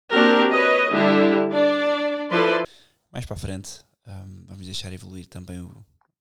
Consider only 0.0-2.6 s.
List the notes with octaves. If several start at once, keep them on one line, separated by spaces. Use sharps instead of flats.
A#3 C4 D4 F#4 G4 A#4
B4 C#5 D#5
D3 G3 D4 E4 G4
D4 D5
F3 E4 A4 B4 D5 C6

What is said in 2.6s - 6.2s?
mais para a frente, um, vamos deixar evoluir também o,